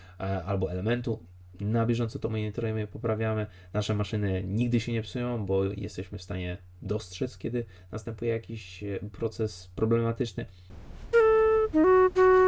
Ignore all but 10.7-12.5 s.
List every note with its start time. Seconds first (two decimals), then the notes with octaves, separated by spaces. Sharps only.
11.13 A#4
11.20 A4
11.73 D#4
11.84 F#4
12.16 F#4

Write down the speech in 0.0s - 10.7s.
e, albo elementu na bieżąco to monitorujemy, poprawiamy. Nasze maszyny nigdy się nie psują, bo jesteśmy w stanie dostrzec, kiedy następuje jakiś e, proces problematyczny.